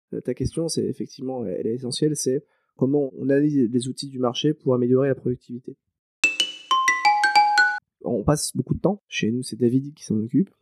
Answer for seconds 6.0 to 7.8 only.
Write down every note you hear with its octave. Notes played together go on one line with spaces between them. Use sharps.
E7
F#7
C6
B6
G#5
G6
G#5
F#6